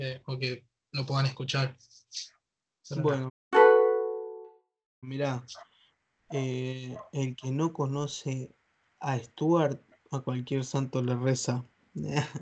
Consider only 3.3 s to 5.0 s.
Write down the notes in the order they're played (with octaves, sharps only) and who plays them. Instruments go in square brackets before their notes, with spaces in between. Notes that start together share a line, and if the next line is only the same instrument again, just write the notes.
[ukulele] F#4 A4 B4